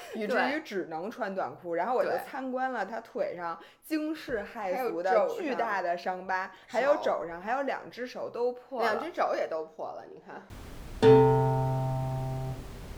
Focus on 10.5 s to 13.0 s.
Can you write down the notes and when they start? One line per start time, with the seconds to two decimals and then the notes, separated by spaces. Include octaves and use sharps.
11.03 C3 A4